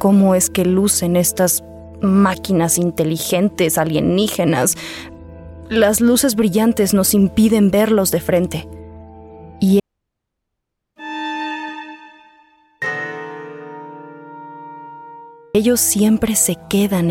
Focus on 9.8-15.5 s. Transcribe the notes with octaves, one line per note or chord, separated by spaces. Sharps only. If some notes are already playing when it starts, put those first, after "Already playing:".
D#4 A5
D3 E3 B3 A4 A#4 C5 A#6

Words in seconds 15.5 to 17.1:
ellos siempre se quedan